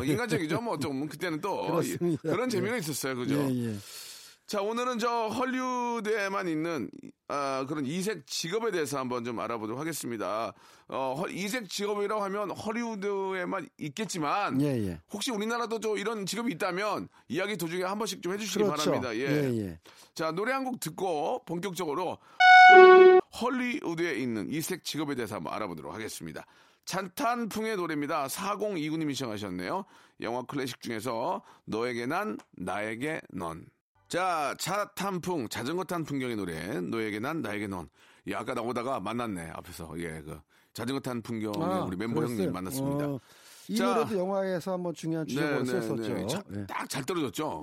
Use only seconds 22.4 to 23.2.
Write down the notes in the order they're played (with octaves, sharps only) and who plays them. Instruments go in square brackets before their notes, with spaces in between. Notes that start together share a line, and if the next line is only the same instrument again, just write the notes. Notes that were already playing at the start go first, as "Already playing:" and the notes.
Already playing: [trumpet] F#5
[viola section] F#4